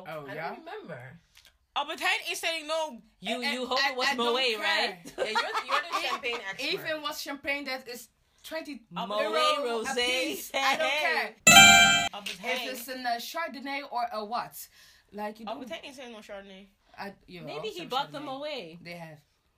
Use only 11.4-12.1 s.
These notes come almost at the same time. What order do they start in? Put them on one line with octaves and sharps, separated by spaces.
E5 F5 G5